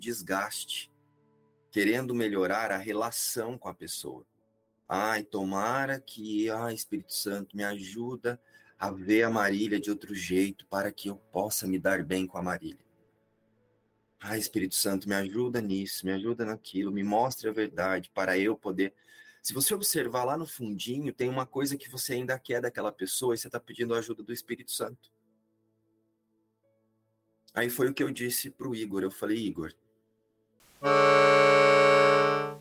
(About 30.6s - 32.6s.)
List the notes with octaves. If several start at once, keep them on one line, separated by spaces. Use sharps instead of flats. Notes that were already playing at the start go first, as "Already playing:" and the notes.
D3 G#3 C#5